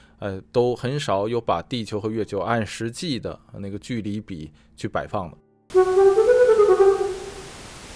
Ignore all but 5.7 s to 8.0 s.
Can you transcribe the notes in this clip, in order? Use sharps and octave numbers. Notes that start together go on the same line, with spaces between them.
F#4
G4
A4
B4
B4
A4
G#4
F#4
G4